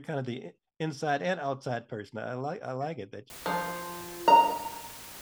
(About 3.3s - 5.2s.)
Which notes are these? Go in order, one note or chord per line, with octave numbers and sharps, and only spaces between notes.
F3
A#5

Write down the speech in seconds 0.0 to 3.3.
kind of the inside and outside person. I like I like it that